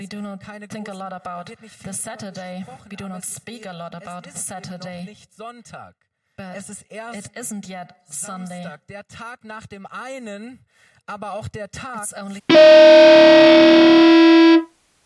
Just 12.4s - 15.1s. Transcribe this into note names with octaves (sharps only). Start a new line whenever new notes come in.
E4 D#5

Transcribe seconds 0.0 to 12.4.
we uns do not keine think a großen- lot da about wird nicht viel the darüber Saturday. gesprochen, We do aber not es ist speak a eben- lot about es ist Saturday. Eben noch nicht Sonntag. But es ist erst it isn't yet Sunday. Samstag, der Tag nach dem einen, aber auch der Tag It's only